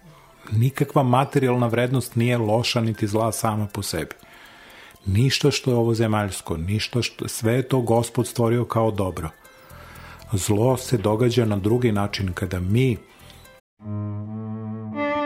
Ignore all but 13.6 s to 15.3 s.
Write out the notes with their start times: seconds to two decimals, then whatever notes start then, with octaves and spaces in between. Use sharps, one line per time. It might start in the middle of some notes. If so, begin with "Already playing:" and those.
13.80 G#2
14.27 A2
14.93 D4